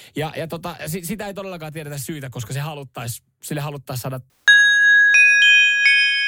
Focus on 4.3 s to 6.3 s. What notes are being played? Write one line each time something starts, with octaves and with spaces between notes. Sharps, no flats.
G#6
D#7
G7
C#7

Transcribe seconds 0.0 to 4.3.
ja, ja tota, si, sitä ei todellakaan tiedetä syytä, koska se haluttais, sille haluttaisiin saada